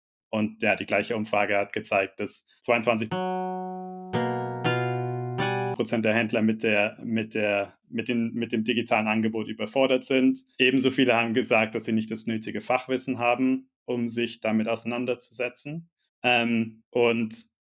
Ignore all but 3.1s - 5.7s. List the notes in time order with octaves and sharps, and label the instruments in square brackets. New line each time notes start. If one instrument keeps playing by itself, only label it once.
[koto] F#3
B2 A#3
B2 F4 F5
G3 D5 F#5 G#5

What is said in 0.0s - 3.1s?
Und ja, die gleiche Umfrage hat gezeigt, dass 22